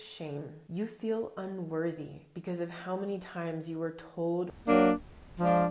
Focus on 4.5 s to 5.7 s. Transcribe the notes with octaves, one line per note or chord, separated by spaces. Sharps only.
F#3 A#3 D4
F3 G#3 D4 F4